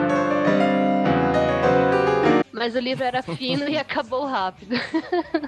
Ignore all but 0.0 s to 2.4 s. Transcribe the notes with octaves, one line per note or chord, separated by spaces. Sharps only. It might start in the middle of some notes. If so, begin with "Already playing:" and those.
Already playing: G2 D3 F3 C5
C#5
C5
D5
D3 G3 C4 D#5
F5
E2 C#3 F#3 B3
D#5
C#5
C#3 F#3 B3 C5
B4
G4
G#4
D#3 F#3 A#3 D4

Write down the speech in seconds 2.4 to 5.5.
Mas o livro era fino e acabou rápido.